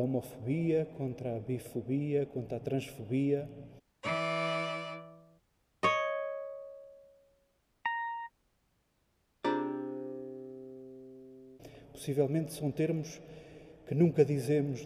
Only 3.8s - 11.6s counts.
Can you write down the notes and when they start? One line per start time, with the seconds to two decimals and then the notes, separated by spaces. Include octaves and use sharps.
4.03 E3 D5
5.83 C#5 D#5
7.86 A#5
9.44 C3 D4 F4 G#4 C5 D5 A#5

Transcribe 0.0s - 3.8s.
Homofobia, contra a Bifobia, contra a Transfobia.